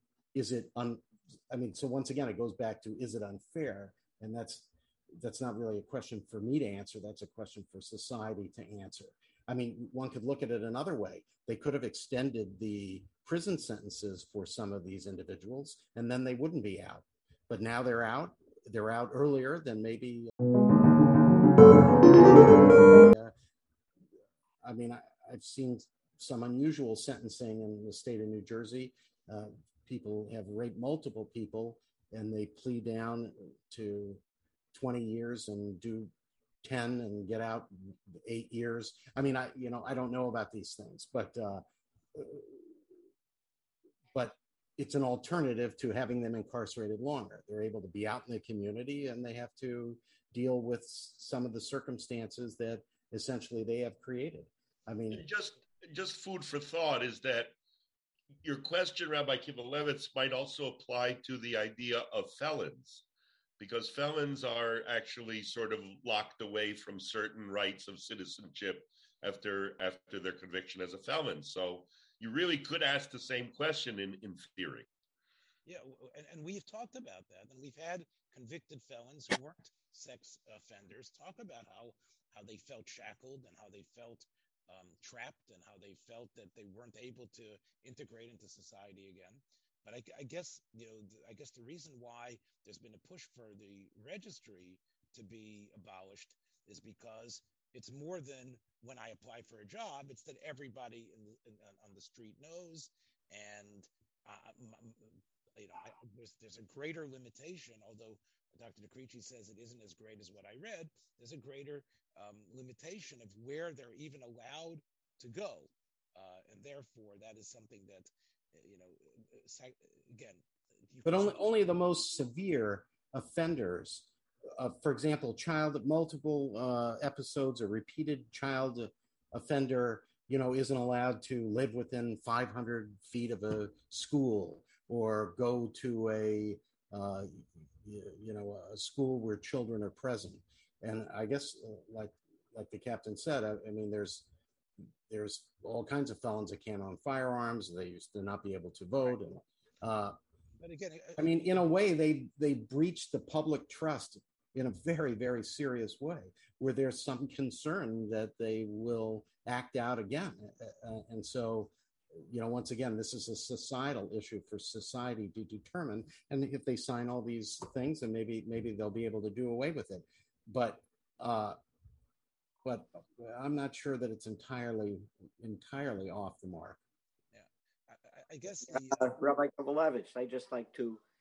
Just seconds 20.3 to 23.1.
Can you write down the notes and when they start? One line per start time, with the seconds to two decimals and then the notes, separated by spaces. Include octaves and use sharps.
20.39 B2
20.54 G#3
20.69 D#2
20.84 D#2
20.99 C#3
21.14 D#2
21.28 F#3
21.43 C#3
21.58 F#1 A4
21.73 C#3
21.88 E2
22.03 C#3 F4
22.14 F4
22.18 E2
22.25 G4
22.33 C#3 A4
22.47 G2 A4
22.62 C#4
22.70 A#4
22.78 G2
22.93 G#3